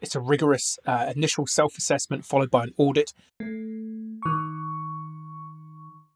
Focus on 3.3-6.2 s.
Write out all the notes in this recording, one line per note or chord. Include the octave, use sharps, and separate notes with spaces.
A3
D#3 C#6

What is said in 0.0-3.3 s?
It's a rigorous uh, initial self assessment followed by an audit,